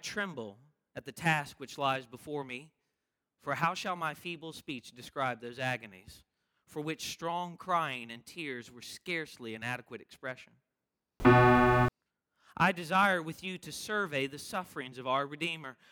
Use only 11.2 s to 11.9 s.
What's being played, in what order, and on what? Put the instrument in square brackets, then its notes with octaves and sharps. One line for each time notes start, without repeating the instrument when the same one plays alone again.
[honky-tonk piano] B2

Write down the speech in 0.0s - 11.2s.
tremble at the task which lies before me. For how shall my feeble speech describe those agonies, for which strong crying and tears were scarcely an adequate expression?